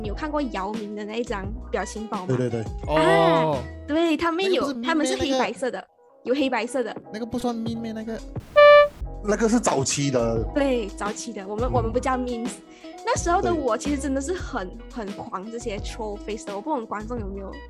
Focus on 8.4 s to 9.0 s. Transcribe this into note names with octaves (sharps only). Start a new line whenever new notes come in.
D5